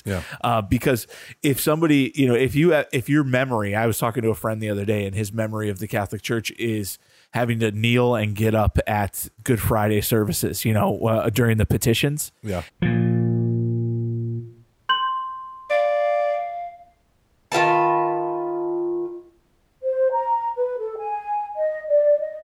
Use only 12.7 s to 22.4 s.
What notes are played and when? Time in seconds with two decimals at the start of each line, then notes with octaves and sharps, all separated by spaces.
12.82 A#2 F3
14.89 C6 G6 F#7
15.70 D5 F5
17.52 D#3 F4 B4 A5
19.83 C5
20.12 A#5
20.56 B4
20.78 A4
20.98 G#5
21.56 D#5
21.88 D5
22.20 D#5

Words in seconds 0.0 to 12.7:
Yeah. Uh, because if somebody, you know, if you if your memory, I was talking to a friend the other day, and his memory of the Catholic Church is having to kneel and get up at Good Friday services, you know, uh, during the petitions. Yeah.